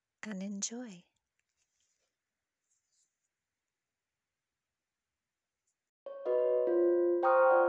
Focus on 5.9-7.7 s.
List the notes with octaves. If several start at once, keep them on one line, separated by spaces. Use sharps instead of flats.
C#5
F#4 B4 C#5 D#5
F4 C5
C5 G5 A#5 C#6 D#6 F6
F4 D5 F#5